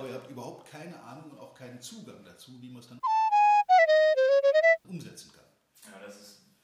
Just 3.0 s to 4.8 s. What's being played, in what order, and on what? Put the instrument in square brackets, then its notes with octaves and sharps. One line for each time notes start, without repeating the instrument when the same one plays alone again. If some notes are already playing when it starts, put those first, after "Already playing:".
[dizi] C6
A5
G#5
F#5
E5
D#5
C5
C#5
C#5
D#5
E5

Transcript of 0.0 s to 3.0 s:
aber ihr habt überhaupt keine Ahnung und auch keinen Zugang dazu, wie man es dann